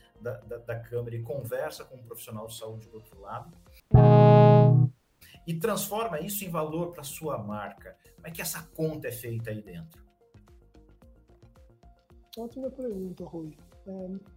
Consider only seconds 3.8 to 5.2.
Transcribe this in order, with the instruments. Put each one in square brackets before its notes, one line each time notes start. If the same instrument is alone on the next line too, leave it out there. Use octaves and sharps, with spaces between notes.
[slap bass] B2 D#3 [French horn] G#3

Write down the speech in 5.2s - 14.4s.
e transforma isso em valor para sua marca? Como é que essa conta é feita aí dentro? Ótima pergunta, Rui. É,